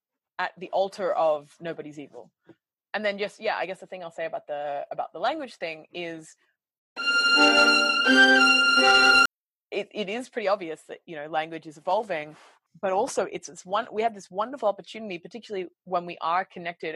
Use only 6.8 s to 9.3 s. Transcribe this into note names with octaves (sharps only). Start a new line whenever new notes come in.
F6
A#3 D4 G4
C4 G4 G6
F6
C4 G4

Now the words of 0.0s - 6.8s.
at the altar of nobody's evil. And then just yeah i guess the thing i'll say about the about the language thing is